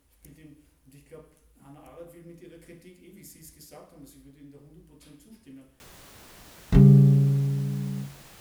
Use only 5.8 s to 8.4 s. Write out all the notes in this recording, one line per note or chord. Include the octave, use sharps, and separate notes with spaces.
C#3 G3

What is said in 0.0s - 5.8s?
spielt ihm, und ich glaube, Hannah Arendt will mit ihrer Kritik, eh wie Sie es gesagt haben, also ich würde Ihnen da 100% zustimmen,